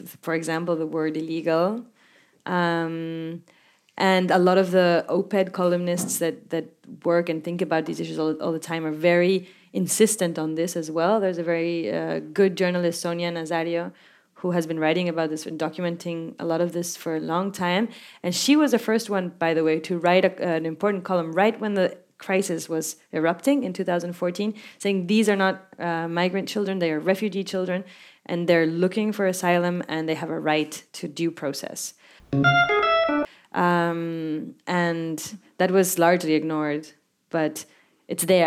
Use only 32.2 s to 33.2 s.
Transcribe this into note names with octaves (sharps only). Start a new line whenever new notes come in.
C#3
F5
G#4
E5
D4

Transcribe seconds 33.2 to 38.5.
Um, and that was largely ignored, but it's there.